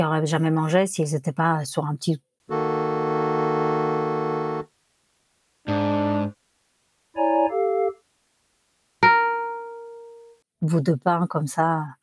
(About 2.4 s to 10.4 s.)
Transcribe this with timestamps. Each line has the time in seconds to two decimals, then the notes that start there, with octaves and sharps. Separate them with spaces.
2.50 D#3 A#3 F#4 A4
5.68 G#2 D4
7.17 E4 C#5 D5 G#5 A#5
7.50 G4 A4 F5
9.03 A#4